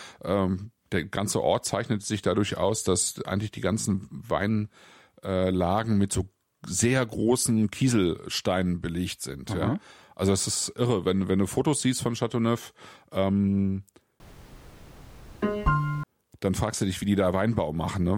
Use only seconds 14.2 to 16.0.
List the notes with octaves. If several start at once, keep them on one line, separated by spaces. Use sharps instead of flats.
G#3
D3 C6 F6